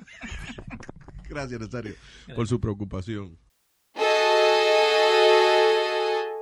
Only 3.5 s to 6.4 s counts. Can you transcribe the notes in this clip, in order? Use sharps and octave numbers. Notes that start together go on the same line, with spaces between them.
F#4 G#4 A4 D#5 G#5 A5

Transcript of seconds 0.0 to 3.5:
Gracias, Nazario, por su preocupación.